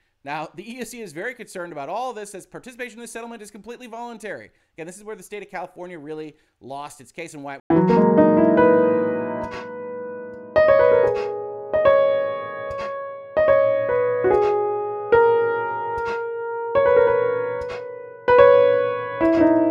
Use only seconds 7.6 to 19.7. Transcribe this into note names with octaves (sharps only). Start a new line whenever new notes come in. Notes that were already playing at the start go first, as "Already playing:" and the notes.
E3
F#3
A#3
G#3
D#4
E4
B4
D#5
C#5
B4
A#4
G#4
D#5
C#5
D#5
C#5
B4
F#4
G#4
A#4
C#5
B4
A#4
B4
B4
C#5
E4
E4
D#4